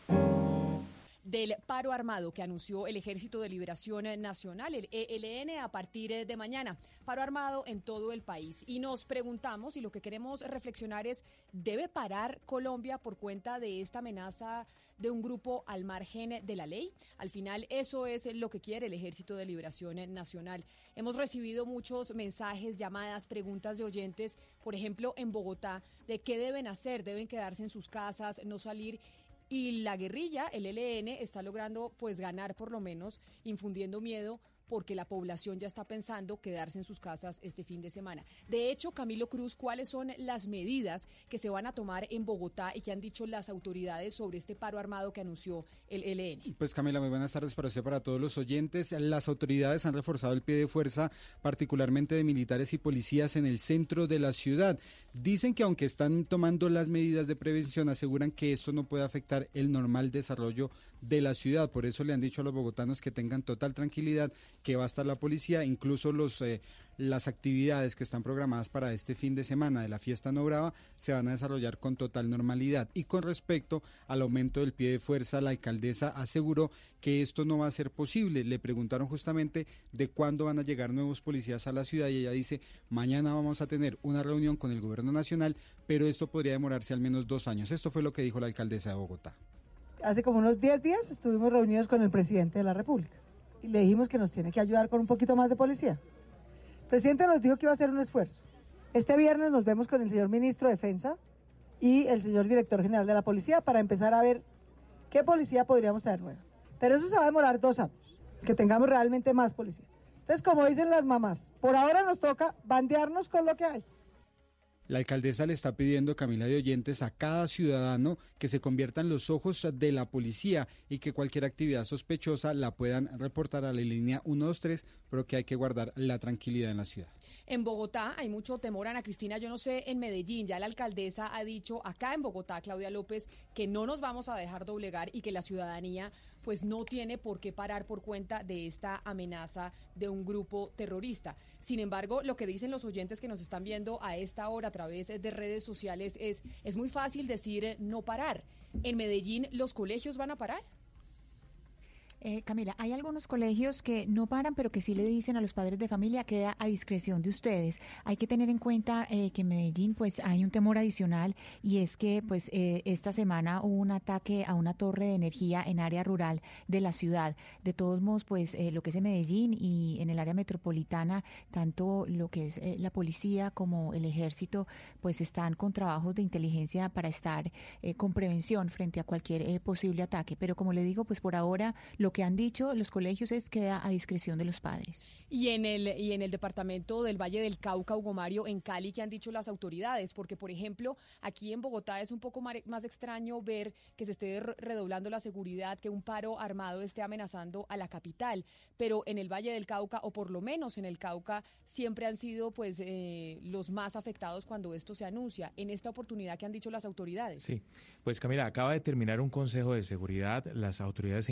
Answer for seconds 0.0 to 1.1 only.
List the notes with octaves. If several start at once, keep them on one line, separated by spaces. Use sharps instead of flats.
F2 D#3 G3 A3 C#4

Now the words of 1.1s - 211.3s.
del paro armado que anunció el Ejército de Liberación Nacional, el ELN, a partir de mañana. Paro armado en todo el país. Y nos preguntamos, y lo que queremos reflexionar es, ¿debe parar Colombia por cuenta de esta amenaza de un grupo al margen de la ley? Al final, eso es lo que quiere el Ejército de Liberación Nacional. Hemos recibido muchos mensajes, llamadas, preguntas de oyentes, por ejemplo, en Bogotá, de qué deben hacer, deben quedarse en sus casas, no salir. Y la guerrilla, el ELN, está logrando pues ganar por lo menos, infundiendo miedo porque la población ya está pensando quedarse en sus casas este fin de semana. De hecho, Camilo Cruz, ¿cuáles son las medidas que se van a tomar en Bogotá y que han dicho las autoridades sobre este paro armado que anunció el ELN? Pues Camila, muy buenas tardes para usted, para todos los oyentes. Las autoridades han reforzado el pie de fuerza, particularmente de militares y policías en el centro de la ciudad. Dicen que aunque están tomando las medidas de prevención, aseguran que esto no puede afectar el normal desarrollo de la ciudad. Por eso le han dicho a los bogotanos que tengan total tranquilidad, que va a estar la policía, incluso los eh, las actividades que están programadas para este fin de semana de la fiesta no brava se van a desarrollar con total normalidad. Y con respecto al aumento del pie de fuerza, la alcaldesa aseguró que esto no va a ser posible. Le preguntaron justamente de cuándo van a llegar nuevos policías a la ciudad y ella dice, mañana vamos a tener una reunión con el gobierno nacional, pero esto podría demorarse al menos dos años. Esto fue lo que dijo la alcaldesa de Bogotá. Hace como unos 10 días estuvimos reunidos con el presidente de la República y le dijimos que nos tiene que ayudar con un poquito más de policía. Presidente nos dijo que iba a hacer un esfuerzo. Este viernes nos vemos con el señor ministro de Defensa y el señor director general de la policía para empezar a ver qué policía podríamos tener nueva. Pero eso se va a demorar dos años, que tengamos realmente más policía. Entonces, como dicen las mamás, por ahora nos toca bandearnos con lo que hay. La alcaldesa le está pidiendo, Camila de Oyentes, a cada ciudadano que se conviertan los ojos de la policía y que cualquier actividad sospechosa la puedan reportar a la línea 123, pero que hay que guardar la tranquilidad en la ciudad. En Bogotá hay mucho temor, Ana Cristina. Yo no sé, en Medellín ya la alcaldesa ha dicho, acá en Bogotá, Claudia López, que no nos vamos a dejar doblegar y que la ciudadanía pues no tiene por qué parar por cuenta de esta amenaza de un grupo terrorista. Sin embargo, lo que dicen los oyentes que nos están viendo a esta hora a través de redes sociales es, es muy fácil decir eh, no parar. En Medellín, ¿los colegios van a parar? Eh, Camila, hay algunos colegios que no paran, pero que sí le dicen a los padres de familia queda a discreción de ustedes. Hay que tener en cuenta eh, que en Medellín, pues, hay un temor adicional y es que, pues, eh, esta semana hubo un ataque a una torre de energía en área rural de la ciudad. De todos modos, pues, lo que es en Medellín y en el área metropolitana, tanto lo que es la policía como el ejército, pues, están con trabajos de inteligencia para estar con prevención frente a cualquier posible ataque. Pero como le digo, pues, por ahora lo que han dicho los colegios es que queda a discreción de los padres. Y en el y en el departamento del Valle del Cauca, Hugo Mario, en Cali, ¿qué han dicho las autoridades? Porque, por ejemplo, aquí en Bogotá es un poco más extraño ver que se esté redoblando la seguridad, que un paro armado esté amenazando a la capital. Pero en el Valle del Cauca, o por lo menos en el Cauca, siempre han sido pues eh, los más afectados cuando esto se anuncia. En esta oportunidad, ¿qué han dicho las autoridades? Sí, pues Camila, acaba de terminar un consejo de seguridad. Las autoridades